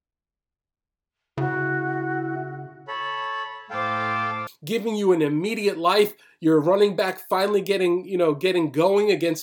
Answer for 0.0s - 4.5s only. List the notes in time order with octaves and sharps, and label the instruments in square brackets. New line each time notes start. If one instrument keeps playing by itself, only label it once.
[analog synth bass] C#3 [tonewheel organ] E4 [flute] F#4
[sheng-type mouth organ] A4 C#5 B5
[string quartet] A2 C5 D6 [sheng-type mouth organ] A4 F5 G5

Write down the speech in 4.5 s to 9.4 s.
giving you an immediate life, your running back finally getting, you know, getting going against